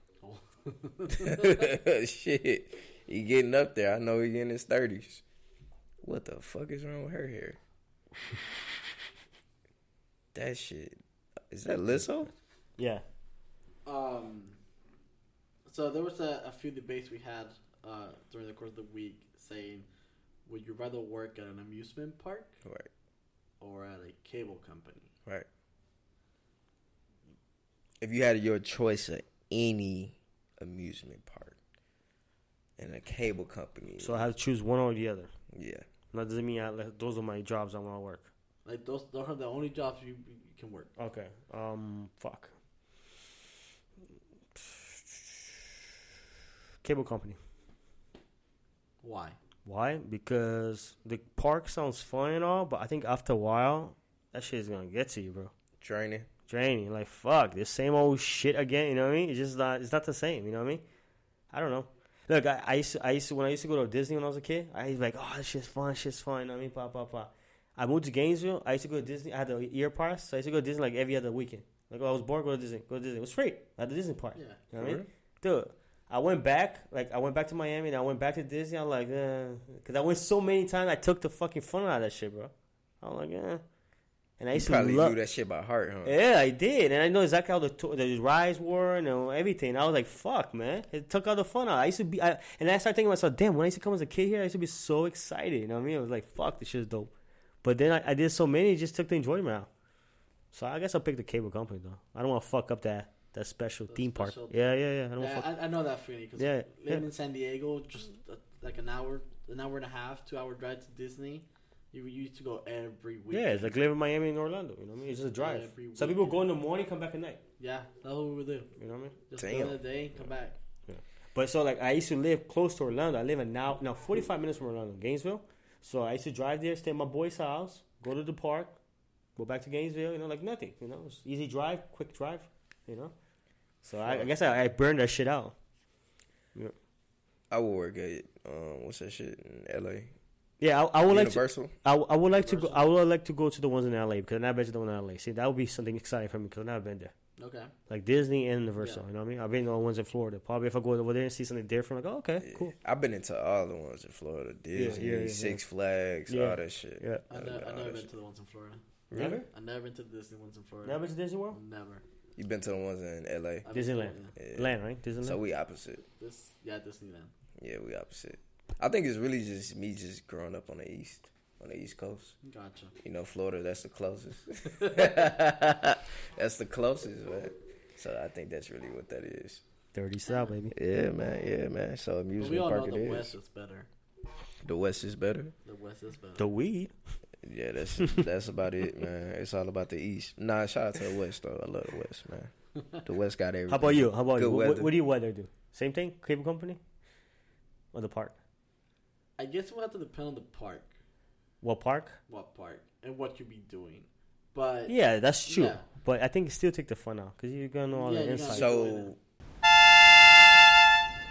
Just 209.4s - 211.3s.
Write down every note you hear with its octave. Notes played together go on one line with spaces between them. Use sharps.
F5 A5